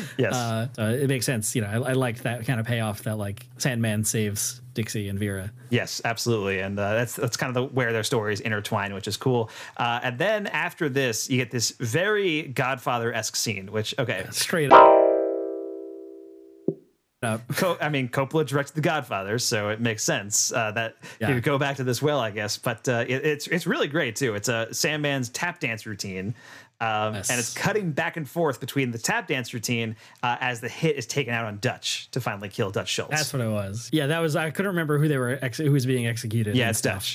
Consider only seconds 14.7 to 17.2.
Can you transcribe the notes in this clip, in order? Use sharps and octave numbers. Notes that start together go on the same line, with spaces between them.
E4 G4 A#4 C5 D5 D#5